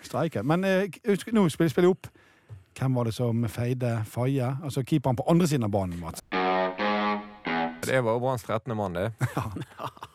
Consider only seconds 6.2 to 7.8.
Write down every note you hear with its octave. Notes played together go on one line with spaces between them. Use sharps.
F#2
G#2
E2